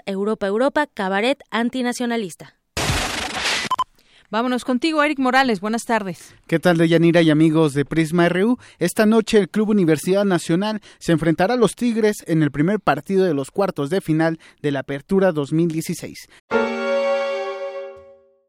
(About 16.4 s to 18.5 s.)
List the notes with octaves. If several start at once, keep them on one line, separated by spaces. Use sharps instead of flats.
A#3 G4 A4 A#4 C#5